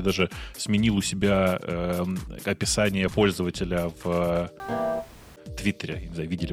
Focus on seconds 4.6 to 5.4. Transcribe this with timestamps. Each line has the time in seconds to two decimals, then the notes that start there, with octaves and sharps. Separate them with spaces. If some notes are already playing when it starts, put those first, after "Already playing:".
Already playing: G4
4.68 E3 G3 A#3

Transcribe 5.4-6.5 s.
э, Твиттере. Не знаю, видели